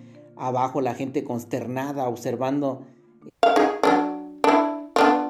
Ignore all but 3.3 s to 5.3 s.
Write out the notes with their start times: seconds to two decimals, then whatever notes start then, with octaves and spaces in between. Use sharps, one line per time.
3.43 F5
3.56 D#4 G#4
3.83 F#3 C#4 D4
4.44 D4 E4
4.96 B3 D4 F4